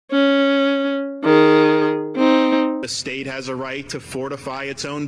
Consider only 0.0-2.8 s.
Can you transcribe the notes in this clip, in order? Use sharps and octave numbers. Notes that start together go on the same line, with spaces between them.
C#4
D#3 G#4
C4 D#4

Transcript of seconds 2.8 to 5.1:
a state has a right to fortify its own